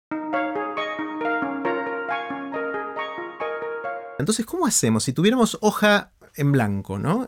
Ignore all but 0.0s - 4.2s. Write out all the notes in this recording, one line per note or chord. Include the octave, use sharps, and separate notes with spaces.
D#4
C#5 F5
G#4
D#5 C#6
D#4
A#4 F5
C#4
F4 A#4 C#5 A#5
A#4
F5 G#5 C#6
C#4
A#4 D#5 A#5
G#4
D#5 A#5 C#6
F4
A#4 D#5 G#5 C#6
A#4
C#5 F5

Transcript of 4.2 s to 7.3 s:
Entonces, ¿cómo hacemos? Si tuviéramos hoja en blanco, ¿no?